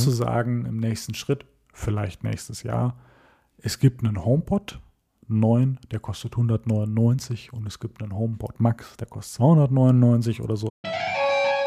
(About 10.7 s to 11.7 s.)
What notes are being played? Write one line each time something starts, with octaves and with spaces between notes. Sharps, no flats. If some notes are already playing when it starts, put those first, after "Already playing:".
E5
F5
F#5
G5
C#5 G#5
G5
G#5